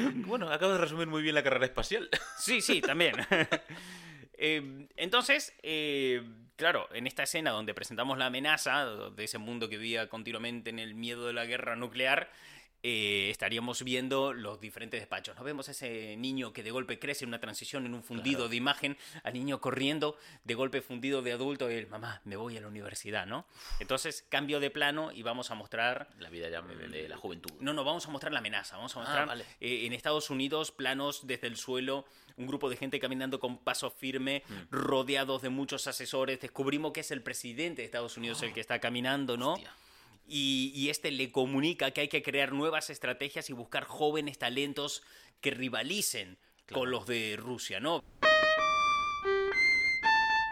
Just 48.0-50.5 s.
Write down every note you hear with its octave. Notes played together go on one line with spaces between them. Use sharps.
D#5
D6
G4
C7
A5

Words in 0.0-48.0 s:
Bueno, acabas de resumir muy bien la carrera espacial. Sí, sí, también. Eh, entonces, eh, claro, en esta escena donde presentamos la amenaza de ese mundo que vivía continuamente en el miedo de la guerra nuclear, eh, estaríamos viendo los diferentes despachos. Nos vemos a ese niño que de golpe crece en una transición, en un fundido Claro. de imagen, al niño corriendo, de golpe fundido de adulto, y él, mamá, me voy a la universidad, ¿no? Entonces, cambio de plano y vamos a mostrar La vida ya de la juventud. no, no, vamos a mostrar la amenaza. Vamos a Ah, mostrar vale. eh, en Estados Unidos planos desde el suelo, un grupo de gente caminando con paso firme, Mm. rodeados de muchos asesores. Descubrimos que es el presidente de Estados Unidos el que está caminando, ¿no? Hostia. Y, y este le comunica que hay que crear nuevas estrategias y buscar jóvenes talentos que rivalicen Claro. con los de Rusia, ¿no?